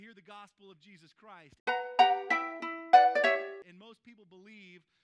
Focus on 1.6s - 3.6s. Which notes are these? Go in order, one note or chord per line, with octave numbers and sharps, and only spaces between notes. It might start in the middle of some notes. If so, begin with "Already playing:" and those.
B4 F#5 A#5
G4 F#5 A#5
E4 E5 G5
E4
B4 D5 F#5
D5
G4 C#5 E5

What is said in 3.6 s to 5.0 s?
And most people believe